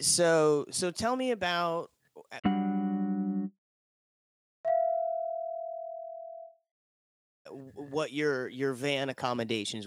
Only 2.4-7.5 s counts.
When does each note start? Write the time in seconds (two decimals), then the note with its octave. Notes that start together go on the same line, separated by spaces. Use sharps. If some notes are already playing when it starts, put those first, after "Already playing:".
2.45 F#3 G3 D4 F#5
4.65 E5 F5